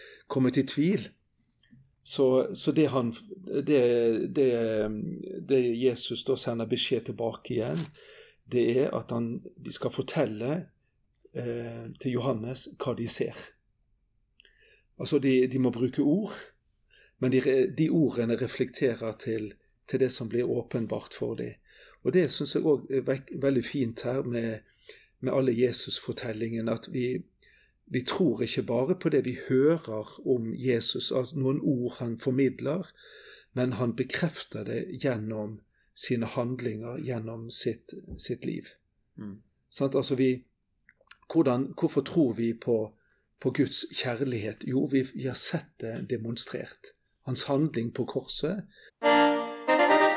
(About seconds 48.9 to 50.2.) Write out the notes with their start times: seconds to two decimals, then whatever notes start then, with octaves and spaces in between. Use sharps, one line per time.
49.04 A#3 D4
49.68 C4 D#4
49.79 D4 F4
49.89 D#4 G4
50.00 D#4 G4